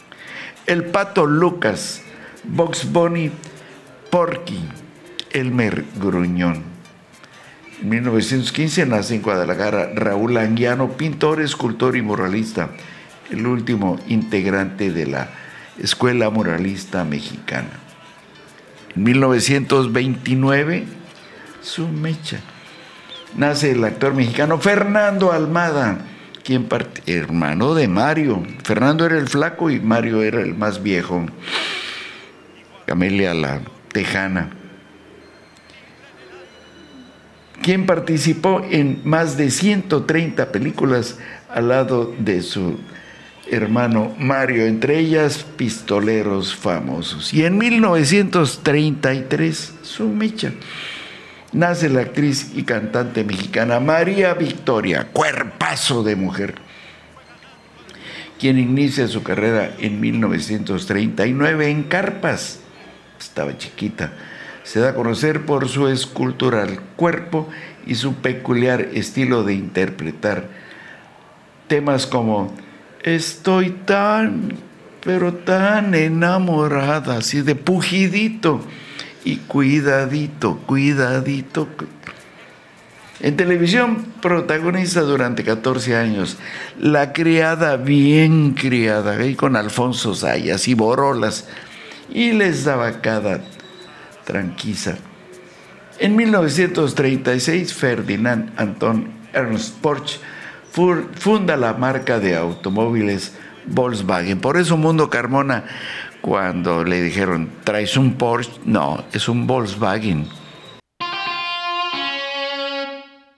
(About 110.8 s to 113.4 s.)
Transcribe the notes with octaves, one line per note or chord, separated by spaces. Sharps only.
F4
G4
F4
C#4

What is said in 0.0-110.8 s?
El pato Lucas, Box Bunny, Porky, Elmer Gruñón. En 1915 nace en Guadalajara Raúl Anguiano, pintor, escultor y muralista, el último integrante de la Escuela Muralista Mexicana. En 1929 su mecha. Nace el actor mexicano Fernando Almada, quien hermano de Mario. Fernando era el flaco y Mario era el más viejo. Camelia la Tejana. Quien participó en más de 130 películas al lado de su hermano Mario, entre ellas Pistoleros Famosos. Y en 1933, su mecha nace la actriz y cantante mexicana María Victoria, cuerpazo de mujer, quien inicia su carrera en 1939 en Carpas. Estaba chiquita. Se da a conocer por su escultural cuerpo y su peculiar estilo de interpretar temas como Estoy tan, pero tan enamorada, así de pujidito y cuidadito, cuidadito. En televisión protagonista durante 14 años, La criada bien criada, ahí con Alfonso Sayas y Borolas, y les daba cada tranquisa. En 1936, Ferdinand Anton Ernst Porsche funda la marca de automóviles Volkswagen. Por eso Mundo Carmona, cuando le dijeron, ¿traes un Porsche? No, es un Volkswagen